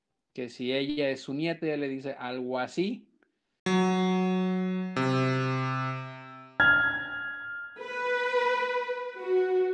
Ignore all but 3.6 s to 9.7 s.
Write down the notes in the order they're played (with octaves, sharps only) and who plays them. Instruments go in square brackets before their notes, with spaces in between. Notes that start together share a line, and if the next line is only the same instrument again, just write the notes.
[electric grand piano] F#3
C3
[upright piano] F6 G#6
[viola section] B4
F#4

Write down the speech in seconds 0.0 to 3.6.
que si ella es su nieta, ella le dice algo así,